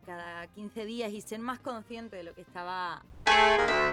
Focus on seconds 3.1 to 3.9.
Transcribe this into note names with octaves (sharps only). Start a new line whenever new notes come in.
A3 G#4 C5
D#2 A#3
D2 E5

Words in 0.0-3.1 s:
cada 15 días y ser más consciente de lo que estaba